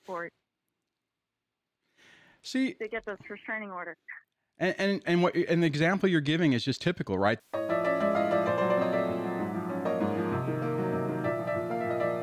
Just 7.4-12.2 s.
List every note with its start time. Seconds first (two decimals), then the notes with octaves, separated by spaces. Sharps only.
7.53 A2 C#5 D#5
7.69 F3 D5 E5
7.84 C#4 D5 E5
8.00 G#3 D5 E5
8.15 A2 D#5 F5
8.31 F3 D5 E5
8.46 A#2 C5 D5
8.58 C5 D5
8.61 F#3
8.70 C5 D5
8.77 C4 C#5 D#5
8.92 A3 D5 E5
9.09 A#2
9.24 F#3
9.39 G#2
9.54 F3
9.69 C#4
9.85 A#3 C#5 D#5
10.00 G#2
10.16 F3
10.31 C3
10.47 D#3
10.62 A#3
10.78 F#3
10.93 C3
11.09 D#3
11.24 A#2 D5 E5
11.39 F3
11.47 D5 E5
11.55 A#2
11.70 A#3 F5
11.80 E5
11.86 A#2 D#5
12.00 F3 D5 E5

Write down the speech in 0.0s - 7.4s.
court. See, to get this restraining order. And, and and what and the example you're giving is just typical, right?